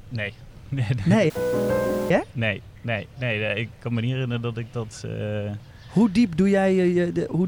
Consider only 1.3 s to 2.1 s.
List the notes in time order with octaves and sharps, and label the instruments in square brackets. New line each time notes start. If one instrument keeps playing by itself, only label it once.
[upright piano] B1 [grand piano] B4
[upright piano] B2 G#3 D4
[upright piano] B1 [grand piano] C5
[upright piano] B2 G#3 D4